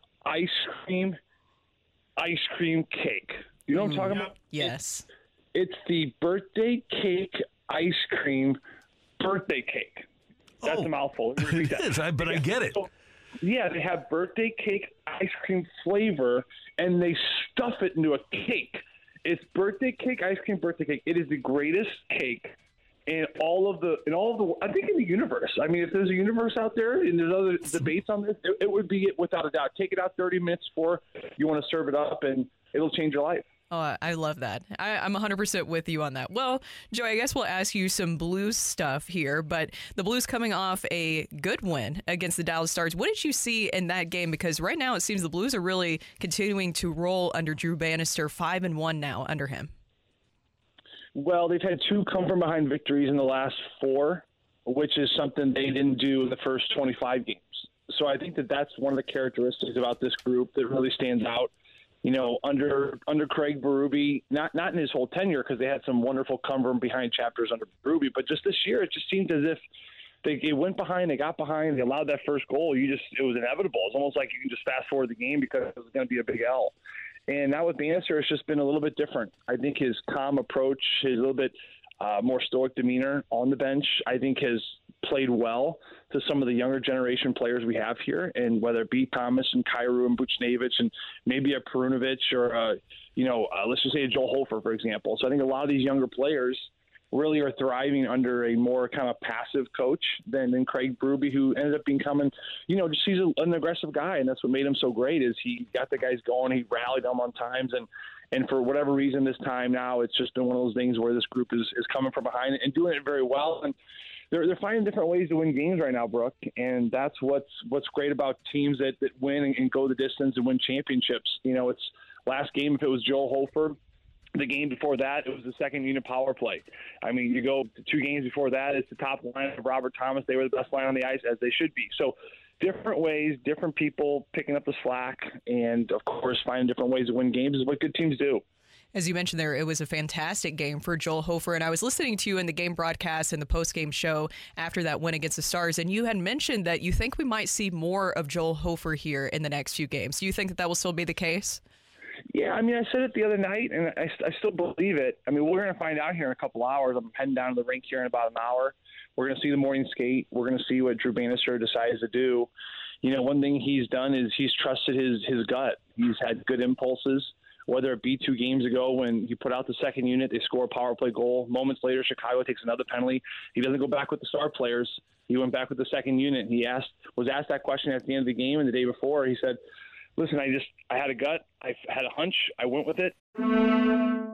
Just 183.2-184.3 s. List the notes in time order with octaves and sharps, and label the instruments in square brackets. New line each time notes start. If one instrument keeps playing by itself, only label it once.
[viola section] A3 [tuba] B3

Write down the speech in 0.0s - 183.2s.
ice cream ice cream cake. You know what I'm talking mm. about? Yes. It's the birthday cake ice cream birthday cake. That's Oh. a mouthful. Let me repeat It that. is, I, but I get it. So, yeah, they have birthday cake ice cream flavor, and they stuff it into a cake. It's birthday cake ice cream birthday cake. It is the greatest cake in all of the in all of the I think in the universe. I mean, if there's a universe out there and there's other debates on this, it, it would be it without a doubt. Take it out 30 minutes before you want to serve it up, and it'll change your life. Oh, I love that. I, I'm 100% with you on that. Well, Joey, I guess we'll ask you some Blues stuff here, but the Blues coming off a good win against the Dallas Stars. What did you see in that game? Because right now it seems the Blues are really continuing to roll under Drew Bannister, five and one now under him. Well, they've had two come from behind victories in the last four, which is something they didn't do in the first 25 games. So I think that that's one of the characteristics about this group that really stands out. you know, under under Craig Berube, not not in his whole tenure because they had some wonderful come from behind chapters under Berube, but just this year it just seemed as if they, they went behind, they got behind, they allowed that first goal. You just it was inevitable. It's almost like you can just fast forward the game because it was going to be a big L. And now with Bannister, it's just been a little bit different. I think his calm approach, his little bit uh, more stoic demeanor on the bench, I think has played well to some of the younger generation players we have here, and whether it be Thomas and Kyrou and Buchnevich and maybe a Perunovich or a, you know, uh, let's just say a Joel Hofer, for example. So I think a lot of these younger players really are thriving under a more kind of passive coach than, than Craig Berube, who ended up becoming, you know, just he's an aggressive guy, and that's what made him so great. Is he got the guys going, he rallied them on times, and and for whatever reason, this time now it's just been one of those things where this group is is coming from behind and doing it very well, and they're they're finding different ways to win games right now, Brooke, and that's what's what's great about teams that that win and, and go the distance and win championships. You know, it's last game if it was Joel Hofer the game before that, it was the second unit power play. I mean, you go two games before that, it's the top line of Robert Thomas. They were the best line on the ice, as they should be. So, different ways, different people picking up the slack, and of course, finding different ways to win games is what good teams do. As you mentioned there, it was a fantastic game for Joel Hofer. And I was listening to you in the game broadcast and the post game show after that win against the Stars. And you had mentioned that you think we might see more of Joel Hofer here in the next few games. Do you think that that will still be the case? Yeah, I mean, I said it the other night, and I, I still believe it. I mean, we're going to find out here in a couple hours. I'm heading down to the rink here in about an hour. We're going to see the morning skate. We're going to see what Drew Bannister decides to do. You know, one thing he's done is he's trusted his his gut. He's had good impulses. Whether it be two games ago when he put out the second unit, they score a power play goal. Moments later, Chicago takes another penalty. He doesn't go back with the star players. He went back with the second unit. He asked was asked that question at the end of the game and the day before. He said, listen, I just I had a gut, I had a hunch, I went with it,